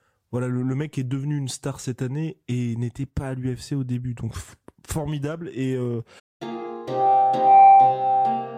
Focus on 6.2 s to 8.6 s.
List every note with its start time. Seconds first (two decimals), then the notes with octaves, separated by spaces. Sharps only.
6.41 A#3 F4 G#4
6.87 C3 D#4 G4
7.33 G3 C4 D#4
7.80 C3
8.25 A#3